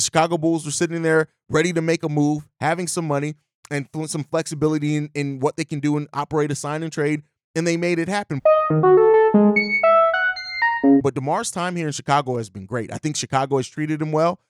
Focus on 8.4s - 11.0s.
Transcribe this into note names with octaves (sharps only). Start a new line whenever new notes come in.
D#5
D#3
F#4
A4
A4
G#3
C#7
E5
F#5
C7
A#5
C#3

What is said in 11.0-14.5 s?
But DeMar's time here in Chicago has been great. I think Chicago has treated him well.